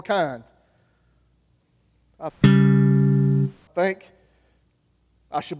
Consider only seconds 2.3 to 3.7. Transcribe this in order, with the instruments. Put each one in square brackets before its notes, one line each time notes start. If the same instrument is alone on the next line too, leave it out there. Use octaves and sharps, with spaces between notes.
[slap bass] C#3 G3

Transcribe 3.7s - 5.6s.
think I should